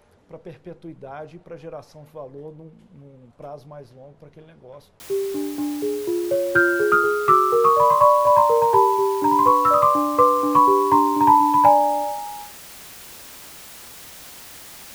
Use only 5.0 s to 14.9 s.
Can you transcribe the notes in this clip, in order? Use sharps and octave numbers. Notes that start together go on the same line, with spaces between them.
G4
D4
D4
G#4
F4
C#5
F4 F6 G6
G#4
D#6 F6
G#4
F#4 D6 E6
A#4
C#6 D#6
D5 B5
C6
D5 B5 C#6
D5 B5
A#5 C6
A#4
A#5
G4 A5 B5
G4
D4 A#5
B5
C6
B4 B5 C#6
E6
D5 D#6
C6 D6
D4
B4 C6 D6
D4
B5 C#6
G4
D4 A#5 C6
D4 A#5
A5 B5
D4
B5
D5 G#5 A#5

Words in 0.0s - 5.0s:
para perpetuidade e para geração de valor num, num prazo mais longo para aquele negócio